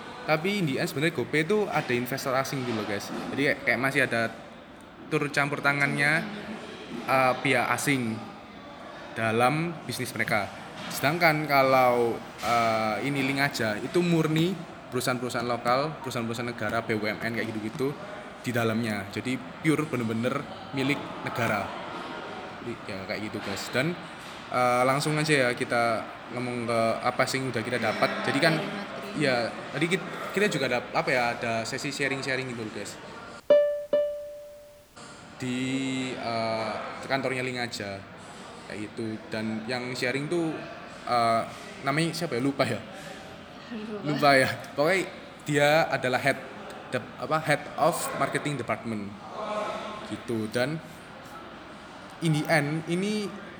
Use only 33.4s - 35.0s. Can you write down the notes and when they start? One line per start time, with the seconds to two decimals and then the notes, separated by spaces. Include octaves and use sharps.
33.50 D5
33.93 D5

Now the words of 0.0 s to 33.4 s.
tapi di end sebenarnya GoPay itu ada investor asing dulu guys jadi kayak, masih ada turut campur tangannya eh, pihak asing dalam bisnis mereka. Sedangkan kalau eh, ini link aja itu murni perusahaan-perusahaan lokal, perusahaan-perusahaan negara, BUMN kayak gitu-gitu di dalamnya. Jadi pure bener-bener milik negara. Ya kayak gitu guys. Dan eh, langsung aja ya kita ngomong ke apa sih yang udah kita dapat. Jadi kan ya tadi kita, kita juga ada apa ya ada sesi sharing-sharing gitu guys